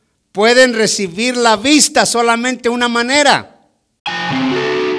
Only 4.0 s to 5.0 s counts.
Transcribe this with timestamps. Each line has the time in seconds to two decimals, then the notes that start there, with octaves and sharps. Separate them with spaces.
4.07 F3 G#5
4.30 C#3 C4
4.51 F#4 A4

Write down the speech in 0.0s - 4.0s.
pueden recibir la vista solamente una manera.